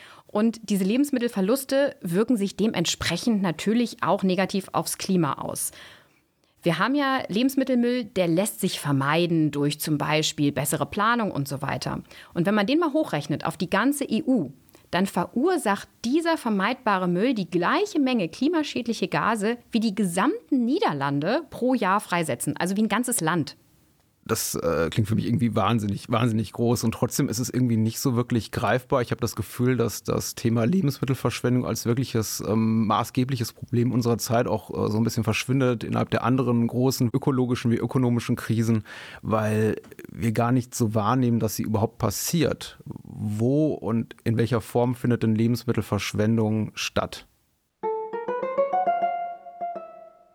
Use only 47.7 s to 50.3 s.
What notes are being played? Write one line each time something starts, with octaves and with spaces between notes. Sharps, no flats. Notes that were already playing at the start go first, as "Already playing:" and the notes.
A4
A#4
B4
C5
C#5
F#5
F5
F5
F5
E5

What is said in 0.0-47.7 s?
Und diese Lebensmittelverluste wirken sich dementsprechend natürlich auch negativ aufs Klima aus. Wir haben ja Lebensmittelmüll, der lässt sich vermeiden durch zum Beispiel bessere Planung und so weiter. Und wenn man den mal hochrechnet auf die ganze EU, dann verursacht dieser vermeidbare Müll die gleiche Menge klimaschädliche Gase, wie die gesamten Niederlande pro Jahr freisetzen, also wie ein ganzes Land. Das äh, klingt für mich irgendwie wahnsinnig, wahnsinnig groß und trotzdem ist es irgendwie nicht so wirklich greifbar. Ich habe das Gefühl, dass das Thema Lebensmittelverschwendung als wirkliches ähm, maßgebliches Problem unserer Zeit auch äh, so ein bisschen verschwindet innerhalb der anderen großen ökologischen wie ökonomischen Krisen, weil wir gar nicht so wahrnehmen, dass sie überhaupt passiert. Wo und in welcher Form findet denn Lebensmittelverschwendung statt?